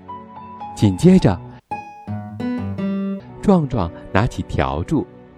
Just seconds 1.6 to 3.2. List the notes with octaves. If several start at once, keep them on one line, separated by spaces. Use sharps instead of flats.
G#5
G#2
B3
G2
G3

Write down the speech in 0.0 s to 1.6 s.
紧接着，